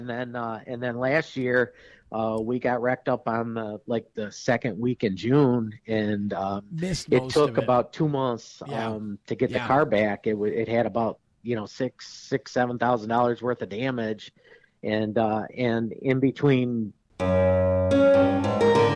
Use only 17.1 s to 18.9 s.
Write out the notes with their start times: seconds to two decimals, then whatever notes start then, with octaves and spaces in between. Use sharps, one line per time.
17.20 F#2
17.91 C#4
18.14 G2
18.44 G#2
18.61 A#4
18.75 D3